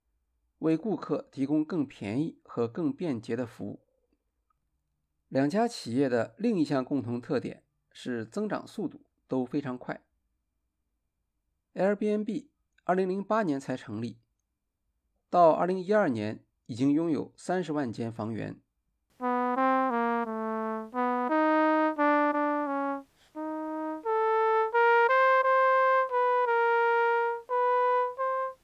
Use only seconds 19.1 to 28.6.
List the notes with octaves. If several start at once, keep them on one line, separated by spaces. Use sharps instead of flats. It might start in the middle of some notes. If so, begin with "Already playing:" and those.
B3
C4
A#3
A3
B3
D#4
D4
D4
C#4
D#4
A4
A#4
C5
C5
B4
A#4
B4
C5